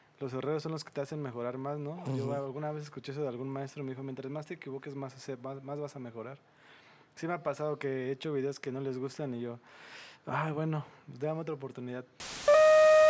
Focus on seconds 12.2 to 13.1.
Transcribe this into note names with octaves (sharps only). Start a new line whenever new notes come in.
D5
D#5